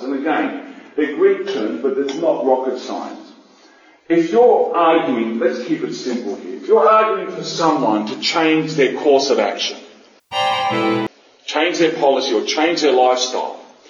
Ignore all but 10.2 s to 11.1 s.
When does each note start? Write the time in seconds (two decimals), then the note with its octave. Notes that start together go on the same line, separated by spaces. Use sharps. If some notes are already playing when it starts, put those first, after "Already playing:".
10.32 C5 D5 G5 G#5 A#5 B5
10.69 B2 G#3 E4 A4 B4